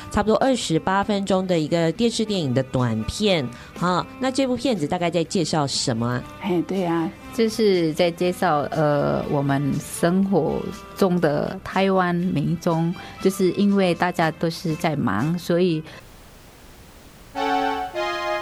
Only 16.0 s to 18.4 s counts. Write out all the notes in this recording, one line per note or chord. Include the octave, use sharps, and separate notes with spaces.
C#4 A4 F#5 G5
F4 D#5 G#5 C6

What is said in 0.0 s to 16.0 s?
差不多二十八分钟的一个电视电影的短片。好，那这部片子大概在介绍什么？哎，对、啊，就是在介绍呃，我们生活中的台湾民众，就是因为大家都是在忙，所以